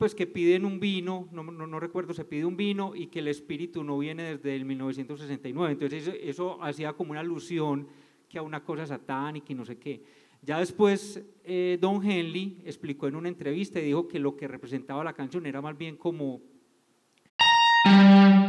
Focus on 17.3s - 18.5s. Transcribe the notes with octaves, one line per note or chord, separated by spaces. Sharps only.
A#5
G3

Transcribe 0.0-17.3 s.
pues que piden un vino, no, no, no recuerdo, se pide un vino y que el espíritu no viene desde el 1969. Entonces eso, eso hacía como una alusión que a una cosa satánica y no sé qué. Ya después eh, Don Henley explicó en una entrevista y dijo que lo que representaba la canción era más bien como,